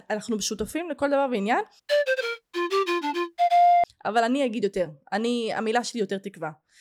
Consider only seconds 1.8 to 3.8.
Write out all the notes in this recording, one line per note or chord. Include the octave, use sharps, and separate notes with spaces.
D5
C5
C5
A#4
F4
G4
F4
D4
F4
F5
F5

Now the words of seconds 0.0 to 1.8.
אנחנו שותפים לכל דבר ועניין,